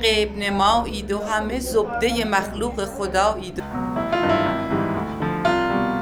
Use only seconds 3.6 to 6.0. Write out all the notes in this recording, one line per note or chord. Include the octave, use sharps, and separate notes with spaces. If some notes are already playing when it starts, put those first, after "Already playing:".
Already playing: C#2
B2 F#3
A1 E4
F4
G2 D#3 F#3
E4
G#1
G#2 E3 G3
D2
D3 F3
C2 F4
B2 G3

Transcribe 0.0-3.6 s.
غیب نمایید و همه زبده مخلوق خدایید